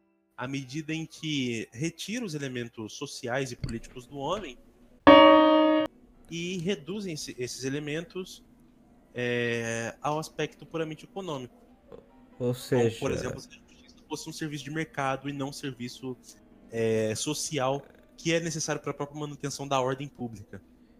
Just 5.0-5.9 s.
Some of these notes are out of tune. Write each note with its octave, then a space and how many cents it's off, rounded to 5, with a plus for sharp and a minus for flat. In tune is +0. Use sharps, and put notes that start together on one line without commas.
D#4 -5 C#5 +20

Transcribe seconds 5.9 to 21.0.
e reduzem esses elementos é, ao aspecto puramente econômico. Ou seja, Como, por exemplo, se a justiça fosse um serviço de mercado e não um serviço é, social que é necessário para a própria manutenção da ordem pública.